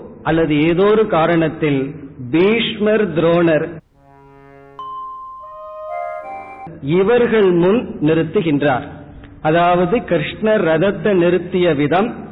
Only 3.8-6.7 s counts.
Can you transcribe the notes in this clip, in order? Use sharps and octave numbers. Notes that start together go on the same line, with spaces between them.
C#3
C6
D#5
C#5 F5
B1 G2 G5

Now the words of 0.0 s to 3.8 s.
அல்லது ஏதோ ஒரு காரணத்தில் பீஷ்மர் துரோணர்